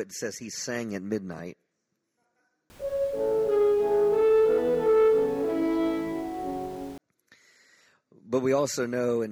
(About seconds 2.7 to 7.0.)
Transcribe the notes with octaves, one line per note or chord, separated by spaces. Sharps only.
C#5
C#3 E3 A3 C#4 A4
G#4
E3 A3 C#4 G#4
A4
E3 B3 B4
A4
C#3 F#3 B3 C#4
E4
E3 A3 C#4
F#4
C#3 F#3 C#4